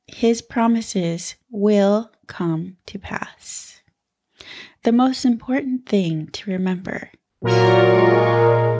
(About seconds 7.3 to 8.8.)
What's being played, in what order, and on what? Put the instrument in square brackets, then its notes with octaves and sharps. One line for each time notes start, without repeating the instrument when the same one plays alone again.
[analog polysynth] A#2 A#4 [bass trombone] F#3 [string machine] F4 D5 C#6
[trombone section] G#3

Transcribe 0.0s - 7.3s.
His promises will come to pass. The most important thing to remember